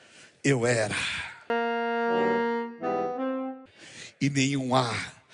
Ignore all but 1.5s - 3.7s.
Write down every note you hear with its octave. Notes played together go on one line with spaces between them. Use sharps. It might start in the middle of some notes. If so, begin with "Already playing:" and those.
Already playing: A#3
G2 D#3 F#3
G#2 E3 G3 B3
C4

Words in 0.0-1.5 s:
eu era,